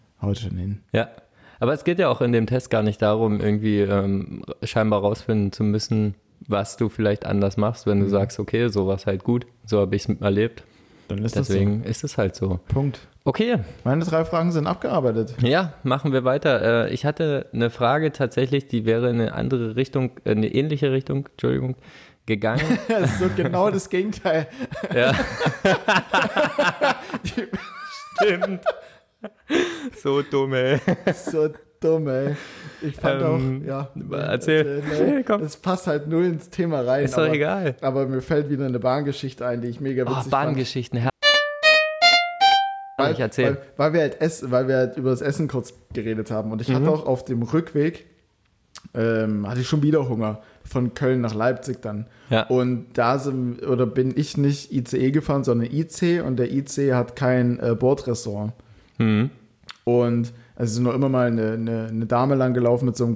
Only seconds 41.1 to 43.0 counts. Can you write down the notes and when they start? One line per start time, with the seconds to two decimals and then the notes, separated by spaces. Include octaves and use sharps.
41.23 D5
41.63 D#5
42.02 F5
42.41 G5